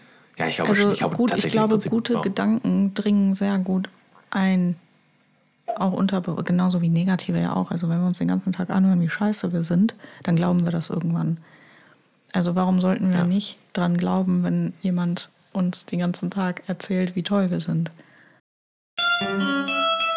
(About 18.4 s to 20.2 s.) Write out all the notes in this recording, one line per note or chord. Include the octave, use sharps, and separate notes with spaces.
F5
G3
C#4
E5
E5